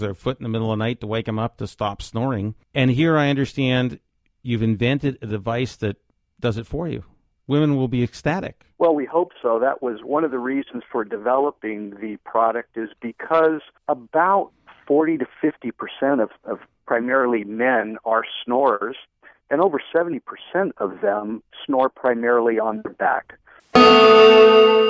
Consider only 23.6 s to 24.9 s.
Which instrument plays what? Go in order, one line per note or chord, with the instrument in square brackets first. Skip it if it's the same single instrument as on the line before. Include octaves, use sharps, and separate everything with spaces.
[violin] A3 [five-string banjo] B3 [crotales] D#6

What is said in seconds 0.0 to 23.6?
their foot in the middle of the night to wake them up to stop snoring. And here I understand you've invented a device that does it for you. Women will be ecstatic. Well, we hope so. That was one of the reasons for developing the product is because about 40 to 50 percent of, of primarily men are snorers, and over 70 percent of them snore primarily on their back.